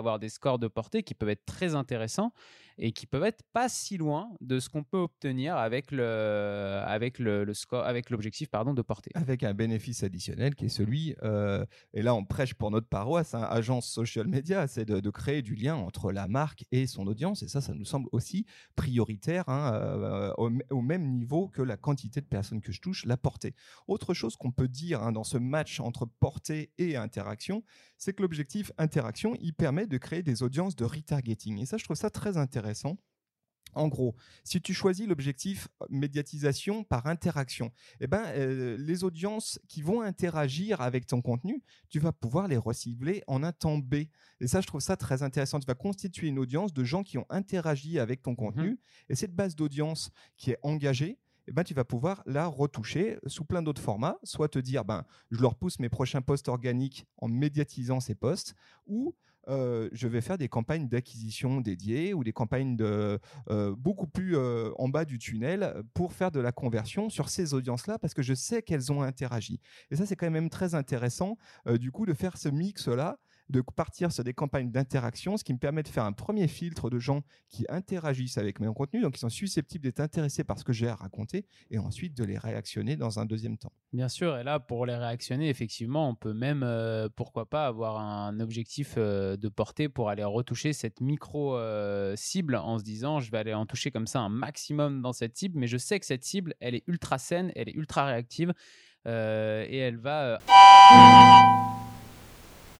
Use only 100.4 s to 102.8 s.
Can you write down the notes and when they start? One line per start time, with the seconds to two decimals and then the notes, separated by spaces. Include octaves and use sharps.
100.50 G5 B5
100.90 A2 F3 B3